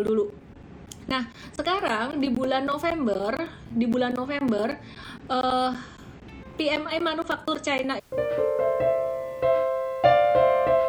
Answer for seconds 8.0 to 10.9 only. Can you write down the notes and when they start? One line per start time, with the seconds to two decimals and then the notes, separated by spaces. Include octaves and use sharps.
8.12 C5
8.17 A#4 D5
8.31 D5
8.38 A4 C5
8.59 C5 E5
8.80 C5 E5
9.42 C5 E5
10.04 D5 F5
10.35 C5 E5
10.67 C5 E5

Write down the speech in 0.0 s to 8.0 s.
dulu. Nah, sekarang di bulan November, di bulan November uh, PMI manufaktur China